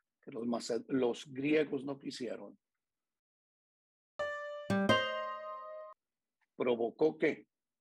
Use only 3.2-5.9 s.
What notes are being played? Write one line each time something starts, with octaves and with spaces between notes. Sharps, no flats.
D5
G3
C5 D#5 C6 F7